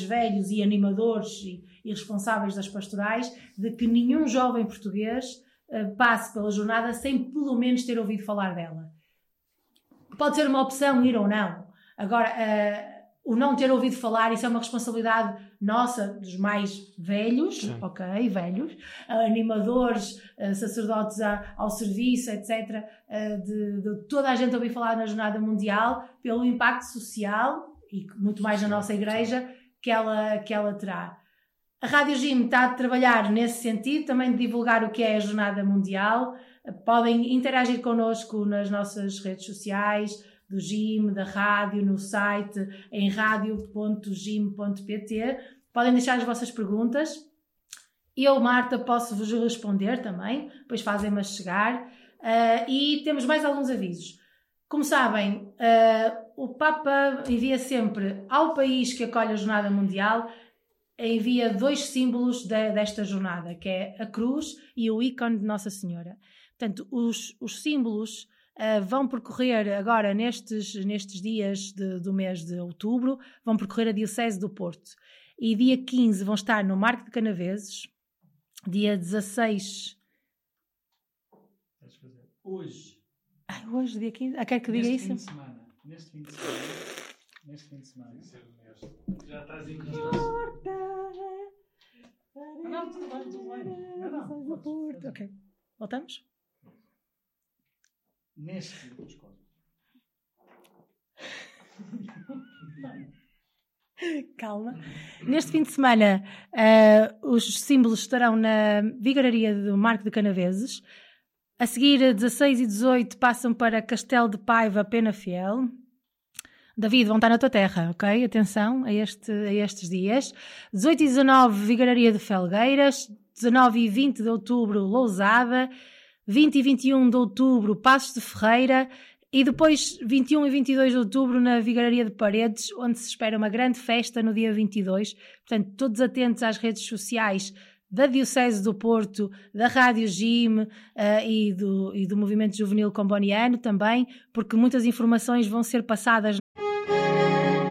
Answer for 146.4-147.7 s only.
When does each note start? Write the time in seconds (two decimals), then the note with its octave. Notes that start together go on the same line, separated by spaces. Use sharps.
146.57 G#4
146.87 D#3 F#3 C#4 G#4
147.17 G#4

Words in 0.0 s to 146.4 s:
velhos e animadores e, e responsáveis das pastorais, de que nenhum jovem português eh, passe pela jornada sem pelo menos ter ouvido falar dela. Pode ser uma opção ir ou não. Agora, eh, o não ter ouvido falar, isso é uma responsabilidade nossa, dos mais velhos, Sim. ok, velhos, eh, animadores, eh, sacerdotes ao serviço, etc., eh, de, de toda a gente ouvir falar na Jornada Mundial, pelo impacto social e muito mais na nossa igreja que ela, que ela terá. A Rádio Jim está a trabalhar nesse sentido, também de divulgar o que é a Jornada Mundial. Podem interagir connosco nas nossas redes sociais, do Jim, da rádio, no site, em radio.jim.pt. Podem deixar as vossas perguntas. Eu, Marta, posso vos responder também, depois fazem-me chegar. Ah, e temos mais alguns avisos. Como sabem, ah, o Papa envia sempre ao país que acolhe a Jornada Mundial envia dois símbolos da- desta jornada, que é a cruz e o ícone de Nossa Senhora. Portanto, os, os símbolos ah, vão percorrer agora, nestes, nestes dias de- do mês de outubro, vão percorrer a Diocese do Porto. E dia 15 vão estar no Marco de Canaveses, dia 16... Hoje. Ai, hoje, dia 15? Ah, quer que diga neste isso? Fim de semana, neste fim de semana. Neste fim de semana. Já estás em Ah, Não, tudo bem, tudo bem. Não, não. Ok. Voltamos? Neste. Calma. Neste fim de semana, eh, os símbolos estarão na Vigararia do Marco de Canaveses. A seguir, a 16 e 18 passam para Castelo de Paiva, Pena Fiel. David, vão estar na tua terra, ok? Atenção a, este, a estes dias. 18 e 19, Vigararia de Felgueiras. 19 e 20 de outubro, Lousada. 20 e 21 de outubro, Passos de Ferreira. E depois, 21 e 22 de outubro, na Vigararia de Paredes, onde se espera uma grande festa no dia 22. Portanto, todos atentos às redes sociais da Diocese do Porto, da Rádio Jim eh, e, do, e do Movimento Juvenil Comboniano também, porque muitas informações vão ser passadas